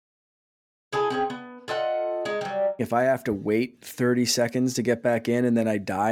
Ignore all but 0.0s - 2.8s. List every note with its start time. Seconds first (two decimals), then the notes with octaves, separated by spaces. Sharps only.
0.93 E4 G#4 A4 G#5
1.10 C4 C#4 G#4
1.30 B3
1.68 F4 A4 D#5 F#5
2.25 G#3 D#4
2.41 F#3 G3